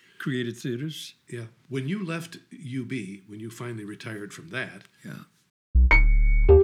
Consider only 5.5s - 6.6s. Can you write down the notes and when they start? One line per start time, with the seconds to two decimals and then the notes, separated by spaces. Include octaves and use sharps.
5.75 B1
5.91 D1 C#7
6.49 D#2 G4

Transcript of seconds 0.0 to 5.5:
created theaters. Yeah. When you left UB, when you finally retired from that, Yeah,